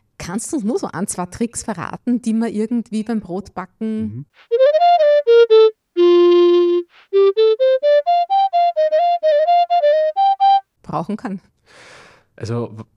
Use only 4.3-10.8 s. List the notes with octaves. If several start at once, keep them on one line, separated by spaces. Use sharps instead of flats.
A#4
C5
D5
D#5
F5
D#5
D5
A#4
A4
F4
G4
A4
C5
D5
F5
G5
F5
D#5
D#5
F5
D#5
D5
D#5
F5
F5
D5
D#5
G5
G5